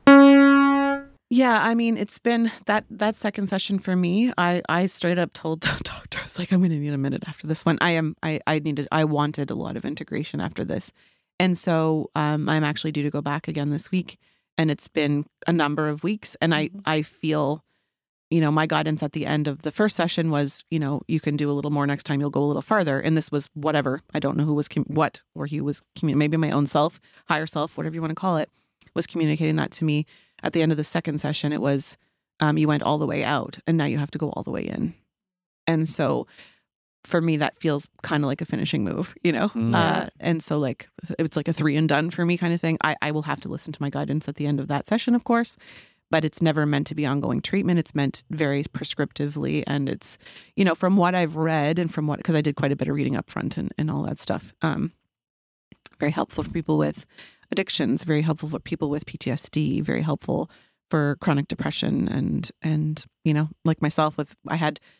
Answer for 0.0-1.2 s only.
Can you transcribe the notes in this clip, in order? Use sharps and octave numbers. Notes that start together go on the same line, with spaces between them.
C#4